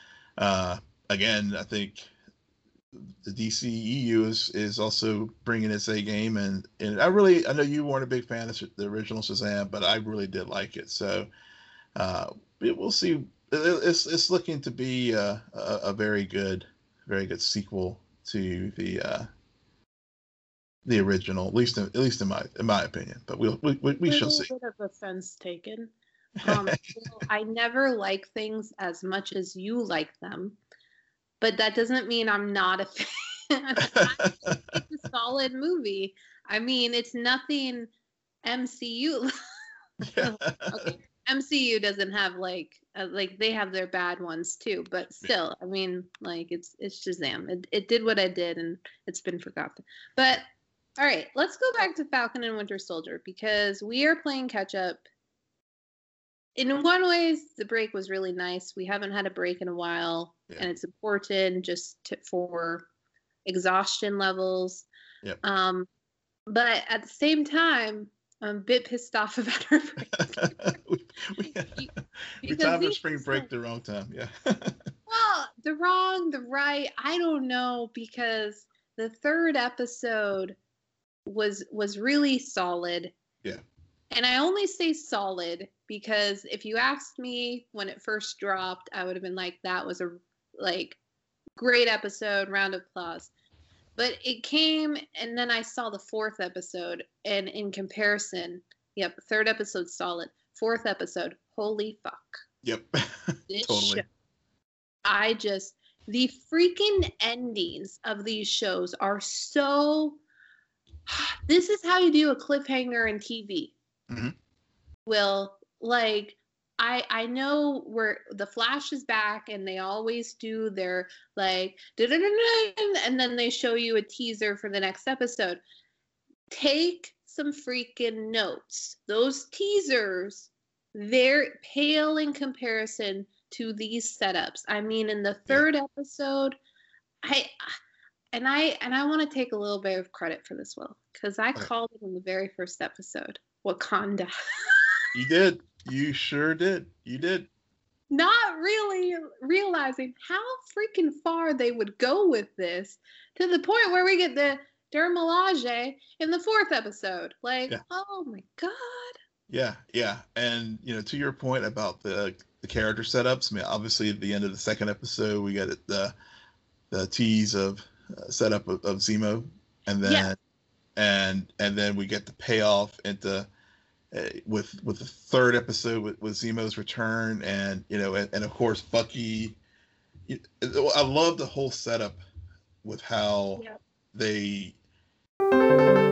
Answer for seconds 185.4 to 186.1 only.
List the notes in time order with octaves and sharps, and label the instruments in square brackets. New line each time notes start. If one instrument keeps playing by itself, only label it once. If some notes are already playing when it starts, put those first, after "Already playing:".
Already playing: [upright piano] G4
[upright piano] C4 [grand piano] C5
[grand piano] A4
[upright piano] D3 [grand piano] C5
[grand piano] A4
[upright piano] G3 [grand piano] C5
[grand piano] A4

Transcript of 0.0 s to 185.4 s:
uh, again, I think the DCEU is is also bringing its A game, and and I really I know you weren't a big fan of the original Shazam, but I really did like it. So uh, we- we'll see. It's it's looking to be uh, a, a very good very good sequel to the uh, the original, at least in, at least in my in my opinion. But we'll we, we, we shall see. bit of offense taken. Um, I never like things as much as you like them, but that doesn't mean I'm not a fan. it's a solid movie. I mean, it's nothing MCU. okay, MCU doesn't have like uh, like they have their bad ones too, but still, I mean, like it's it's Shazam. It it did what I did, and it's been forgotten. But all right, let's go back to Falcon and Winter Soldier because we are playing catch up. In one ways, the break was really nice. We haven't had a break in a while, Yeah. and it's important just to, for exhaustion levels. Yep. Um, but at the same time, I'm a bit pissed off about our break. we, we, we timed our spring break the wrong time. Yeah. Well, the wrong, the right, I don't know because the third episode was was really solid. Yeah. And I only say solid because if you asked me when it first dropped, I would have been like that was a like great episode, round of applause. But it came and then I saw the fourth episode and in comparison, yep, third episode solid. Fourth episode, holy fuck yep. Totally. show. I just the freaking endings of these shows are so. This is how you do a cliffhanger in TV. Mhm. Will like I I know where the Flash is back, and they always do their like, and then they show you a teaser for the next episode. Take some freaking notes. Those teasers, they're pale in comparison to these setups. I mean, in the third yeah. episode, I and I and I want to take a little bit of credit for this, Will, because I called it in the very first episode, Wakanda. you did. You sure did. You did. Not really realizing how freaking far they would go with this to the point where we get the Dora Milaje in the fourth episode. Like, yeah. oh my god. Yeah, yeah, and you know, to your point about the the character setups. I mean, obviously, at the end of the second episode, we got the the tease of uh, setup of, of Zemo, and then yeah. and and then we get the payoff into uh, with with the third episode with, with Zemo's return, and you know, and, and of course Bucky. I love the whole setup with how they